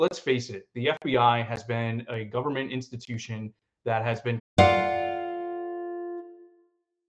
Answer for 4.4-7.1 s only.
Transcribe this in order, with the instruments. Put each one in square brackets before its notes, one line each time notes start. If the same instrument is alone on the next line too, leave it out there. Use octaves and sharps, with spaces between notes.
[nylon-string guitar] F4 A4 D5 F5 F#5